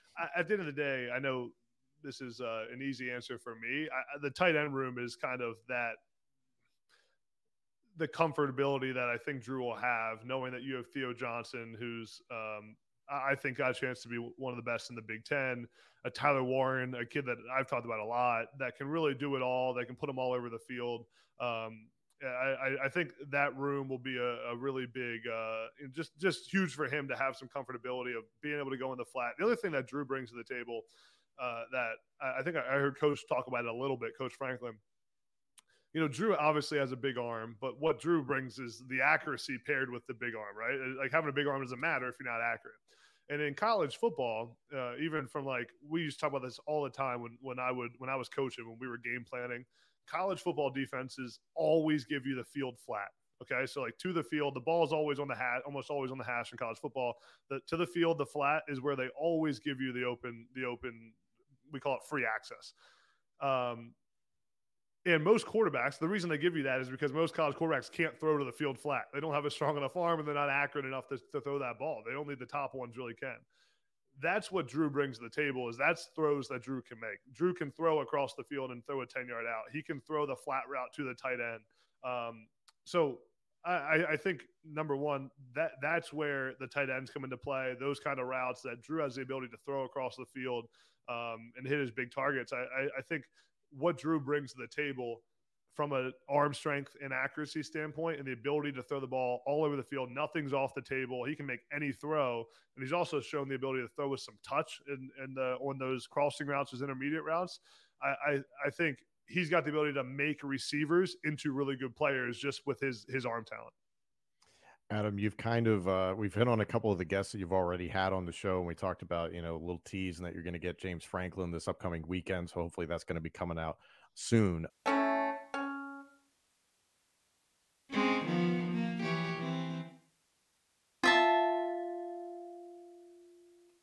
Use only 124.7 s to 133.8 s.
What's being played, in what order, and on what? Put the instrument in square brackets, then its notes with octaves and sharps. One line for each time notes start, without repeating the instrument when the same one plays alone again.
[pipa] A3 C#4 E4
C#4
[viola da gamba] G#3 C4 C#4
D#3 F3 B3
A#3
E3 G4 C#5
E3 C4
[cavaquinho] F4 E5 A5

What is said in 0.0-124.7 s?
At the end of the day, I know this is uh, an easy answer for me. I, the tight end room is kind of that the comfortability that I think Drew will have, knowing that you have Theo Johnson, who's um, I think got a chance to be one of the best in the Big Ten. A Tyler Warren, a kid that I've talked about a lot, that can really do it all. They can put them all over the field. Um, I, I think that room will be a, a really big, uh, just just huge for him to have some comfortability of being able to go in the flat. The other thing that Drew brings to the table uh, that I, I think I heard Coach talk about it a little bit, Coach Franklin. You know, Drew obviously has a big arm, but what Drew brings is the accuracy paired with the big arm, right? Like having a big arm doesn't matter if you're not accurate. And in college football, uh, even from like we used to talk about this all the time when when I would when I was coaching when we were game planning college football defenses always give you the field flat. Okay, so like to the field, the ball is always on the hat, almost always on the hash in college football. The to the field, the flat is where they always give you the open, the open. We call it free access. Um, and most quarterbacks, the reason they give you that is because most college quarterbacks can't throw to the field flat. They don't have a strong enough arm, and they're not accurate enough to, to throw that ball. They only the top ones really can that's what Drew brings to the table is that's throws that Drew can make. Drew can throw across the field and throw a 10 yard out. He can throw the flat route to the tight end. Um, so I, I, think number one, that that's where the tight ends come into play. Those kind of routes that Drew has the ability to throw across the field um, and hit his big targets. I, I, I think what Drew brings to the table from an arm strength and accuracy standpoint and the ability to throw the ball all over the field. Nothing's off the table. He can make any throw. And he's also shown the ability to throw with some touch in, in the, on those crossing routes, those intermediate routes. I, I, I think he's got the ability to make receivers into really good players just with his his arm talent. Adam, you've kind of uh, we've hit on a couple of the guests that you've already had on the show, and we talked about you know a little tease and that you're going to get James Franklin this upcoming weekend. So hopefully that's going to be coming out soon.